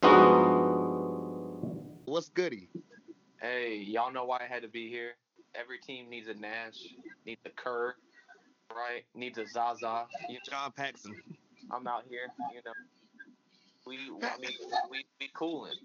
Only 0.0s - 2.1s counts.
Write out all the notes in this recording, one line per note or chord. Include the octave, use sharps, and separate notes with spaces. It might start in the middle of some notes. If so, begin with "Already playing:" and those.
G2 F3 G#3 B3 D#4 F#4